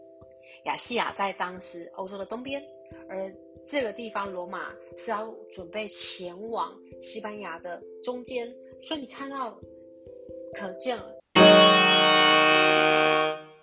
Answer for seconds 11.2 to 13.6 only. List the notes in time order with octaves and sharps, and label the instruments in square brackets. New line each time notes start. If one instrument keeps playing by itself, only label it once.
[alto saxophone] D#3 [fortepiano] F#3 G#3 D#4 [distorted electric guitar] F#4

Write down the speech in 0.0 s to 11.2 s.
亚细亚在当时欧洲的东边，而这个地方罗马是要准备前往西班牙的中间，所以你看到，可见